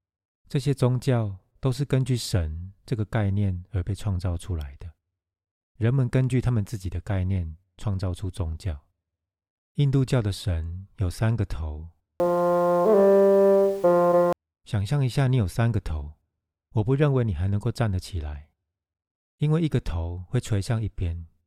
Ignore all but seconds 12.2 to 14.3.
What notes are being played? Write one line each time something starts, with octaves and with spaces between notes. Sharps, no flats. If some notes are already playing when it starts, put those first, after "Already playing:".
Already playing: F3
A3
G3
F3
F3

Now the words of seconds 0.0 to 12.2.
这些宗教都是根据神这个概念而被创造出来的。人们根据他们自己的概念创造出宗教。印度教的神有三个头，